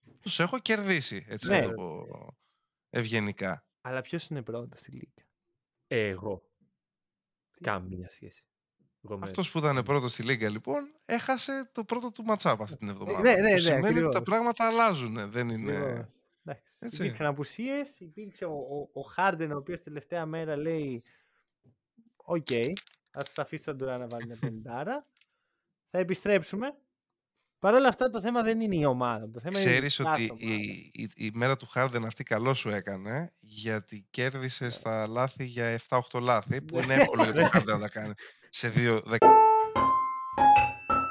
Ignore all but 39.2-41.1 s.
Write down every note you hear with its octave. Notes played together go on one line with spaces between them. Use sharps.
A4
C6
G#5
E7
E6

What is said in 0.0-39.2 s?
τους έχω κερδίσει, έτσι Ναι, να το ρε. πω ευγενικά. Αλλά ποιος είναι πρώτος στη Λίγκα; Εγώ. Καμία σχέση. Εγώ με- Αυτός που ήταν πρώτος στη Λίγκα λοιπόν έχασε το πρώτο του matchup αυτή την εβδομάδα. ναι, ναι, που ναι, σημαίνει ότι ακριβώς. τα πράγματα αλλάζουν. Δεν είναι... Λοιπόν, εντάξει. έτσι. Υπήρξαν απουσίες, υπήρξε ο, ο, ο Χάρντεν ο οποίος τελευταία μέρα λέει «Ok, ας σας αφήσω τον Τουρά να βάλει μια πεντάρα, θα επιστρέψουμε». Παρ' όλα αυτά το θέμα δεν είναι η ομάδα. Το θέμα Ξέρεις είναι η ότι κάθε η, ομάδα. η, η μέρα του Χάρντεν αυτή καλό σου έκανε γιατί κέρδισε στα λάθη για 7-8 λάθη που είναι εύκολο για τον Χάρντεν να τα κάνει σε 2